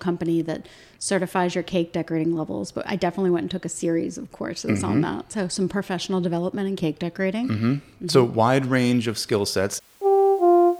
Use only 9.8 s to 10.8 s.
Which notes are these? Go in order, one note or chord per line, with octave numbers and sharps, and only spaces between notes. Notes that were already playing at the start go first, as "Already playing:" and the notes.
G4
F4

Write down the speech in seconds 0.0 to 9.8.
company that certifies your cake decorating levels, but I definitely went and took a series of courses Mm-hmm. on that. So some professional development in cake decorating. So Mm-hmm. wide range of skill sets,